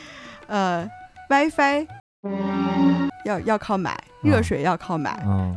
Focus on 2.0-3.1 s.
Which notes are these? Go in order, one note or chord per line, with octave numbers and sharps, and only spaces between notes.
F2 G3 C#4 A#5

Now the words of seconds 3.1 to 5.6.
要要靠买，热水要靠买，嗯。